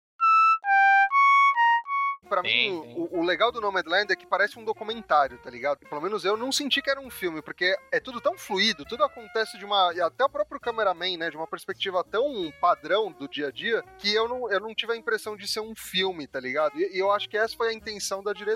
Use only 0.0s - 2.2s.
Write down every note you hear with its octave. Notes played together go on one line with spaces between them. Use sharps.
E6
G5
C#6
A#5
C#6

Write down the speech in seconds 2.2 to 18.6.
Pra Tem, mim, tem. O, o legal do Nomadland é que parece um documentário, tá ligado? Pelo menos eu não senti que era um filme, porque é tudo tão fluido, tudo acontece de uma. E até o próprio cameraman, né? De uma perspectiva tão padrão do dia a dia, que eu não, eu não tive a impressão de ser um filme, tá ligado? E, e eu acho que essa foi a intenção da diretora.